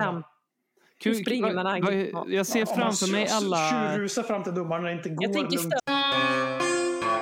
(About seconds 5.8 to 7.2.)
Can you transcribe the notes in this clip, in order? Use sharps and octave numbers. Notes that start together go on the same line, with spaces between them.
C#4
C3
F4
A2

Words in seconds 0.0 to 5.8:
fram. Kul- springer man aggressivt. Jag ser framför mig alla... Tjurrusar fram till domaren när det inte går Jag tänker lugnt.